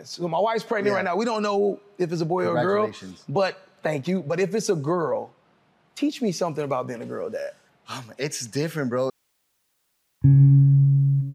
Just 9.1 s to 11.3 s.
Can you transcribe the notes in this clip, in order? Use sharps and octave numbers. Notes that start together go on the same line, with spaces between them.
C#3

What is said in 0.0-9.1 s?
So my wife's pregnant Yeah. right now. We don't know if it's a boy or a girl. Congratulations. But thank you. But if it's a girl, teach me something about being a girl dad. Um, it's different, bro.